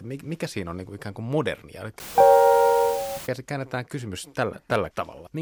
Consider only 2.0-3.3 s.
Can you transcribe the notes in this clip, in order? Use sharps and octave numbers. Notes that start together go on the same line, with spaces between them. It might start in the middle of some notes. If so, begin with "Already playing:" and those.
A#4 C#5 G5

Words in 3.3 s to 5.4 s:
Käännetään kysymys tällä, tällä tavalla.